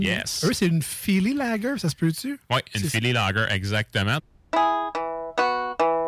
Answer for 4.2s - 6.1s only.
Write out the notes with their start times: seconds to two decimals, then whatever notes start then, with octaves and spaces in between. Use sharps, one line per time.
4.53 E4 G#4
4.95 E3
5.38 B3 F#4
5.80 E3